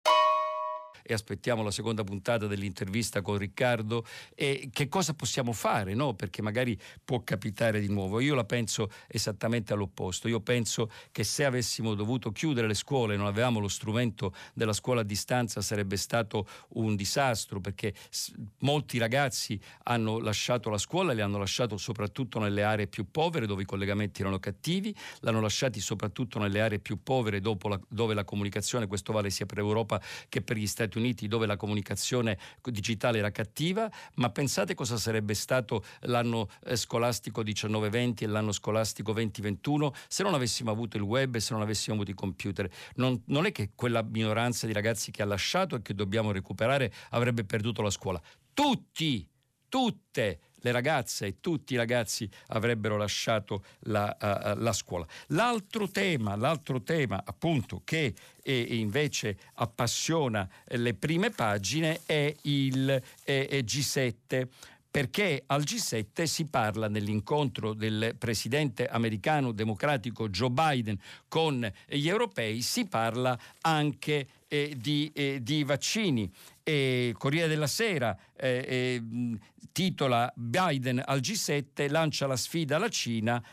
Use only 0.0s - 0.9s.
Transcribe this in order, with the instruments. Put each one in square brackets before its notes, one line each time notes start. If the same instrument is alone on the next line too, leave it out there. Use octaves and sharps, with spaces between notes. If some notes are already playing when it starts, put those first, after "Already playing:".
[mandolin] D#5 B5 C#6